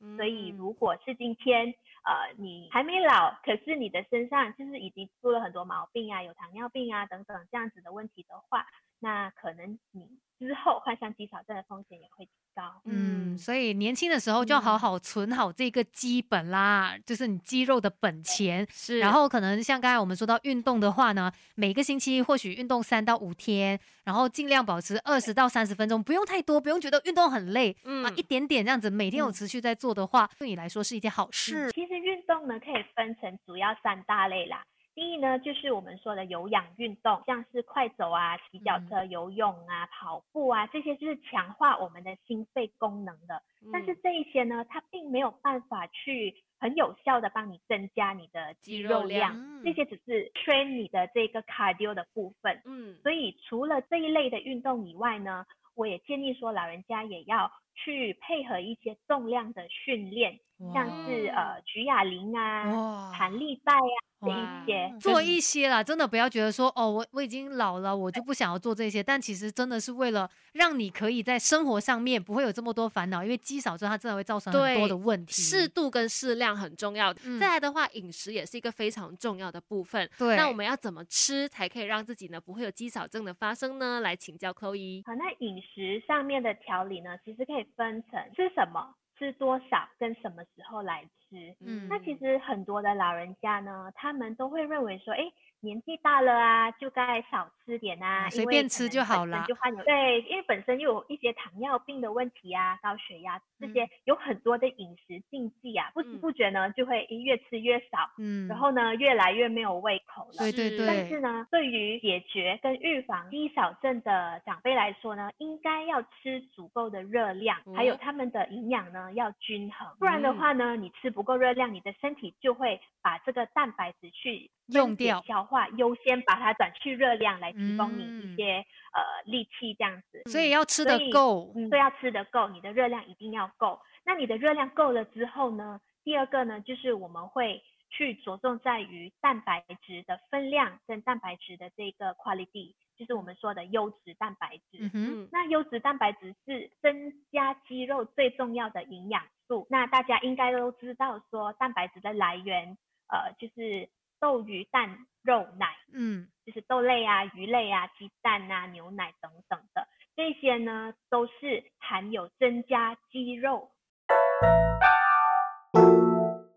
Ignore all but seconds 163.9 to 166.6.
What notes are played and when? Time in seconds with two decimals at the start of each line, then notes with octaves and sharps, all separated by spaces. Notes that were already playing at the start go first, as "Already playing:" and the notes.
164.09 B4 C#5 E5 F5 A5 B5
164.42 A1 B4 E5 A#5
164.81 F#5 G5 A5 D6 D#6 F6
165.74 F3 A#3 F#4 A4 E5